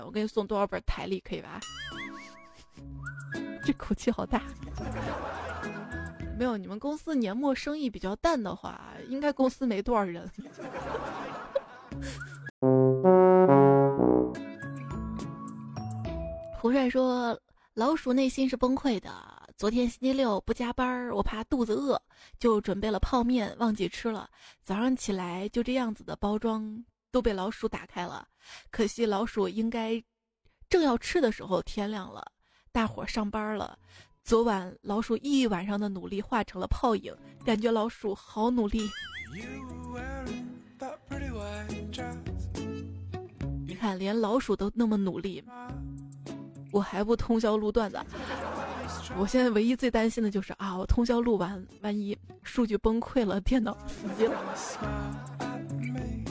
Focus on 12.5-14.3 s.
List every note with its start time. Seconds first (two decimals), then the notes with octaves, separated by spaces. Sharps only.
12.63 C3
13.04 F#3
13.48 C#3
13.97 B1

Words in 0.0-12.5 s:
我给你送多少本台历，可以吧？这口气好大。没有，你们公司年末生意比较淡的话，应该公司没多少人。